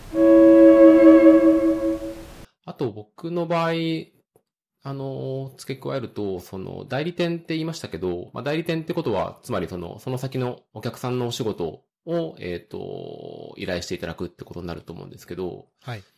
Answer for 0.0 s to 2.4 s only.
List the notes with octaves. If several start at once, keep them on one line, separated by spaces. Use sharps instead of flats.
E4 C#5